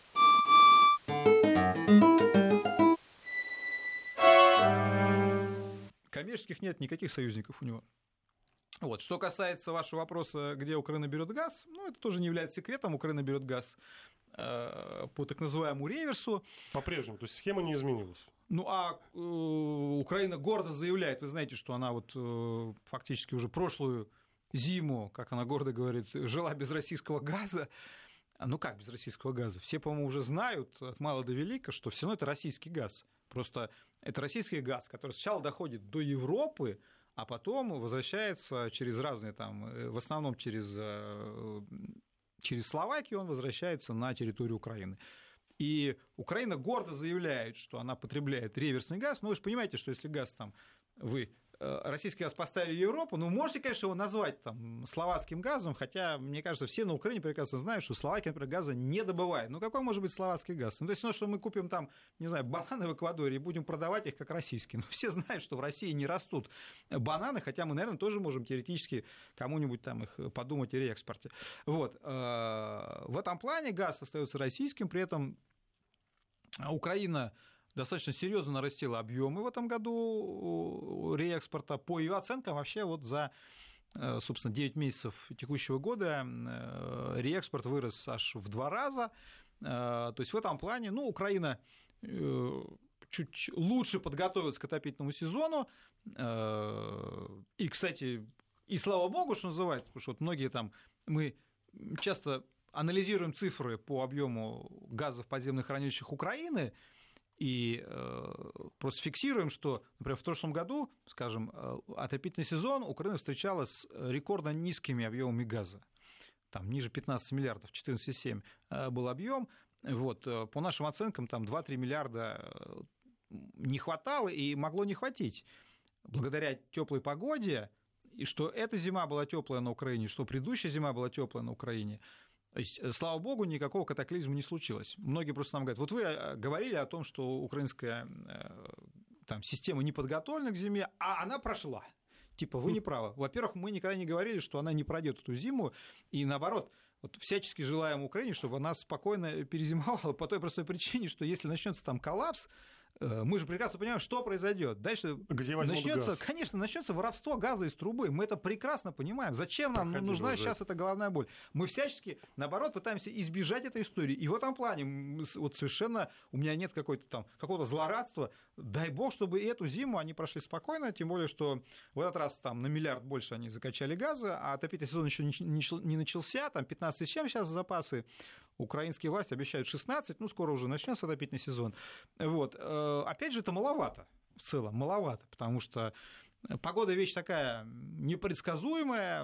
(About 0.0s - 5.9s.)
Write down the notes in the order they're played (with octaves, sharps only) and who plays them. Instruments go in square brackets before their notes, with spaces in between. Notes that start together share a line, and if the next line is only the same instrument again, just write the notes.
[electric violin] D6
D6
[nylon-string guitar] D3
A4
D#4
F#2
E3
G#3
E4
A#4
G3
G#4
F5
E4
[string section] B6
F4 C#5 E5 F#5
G#2 G3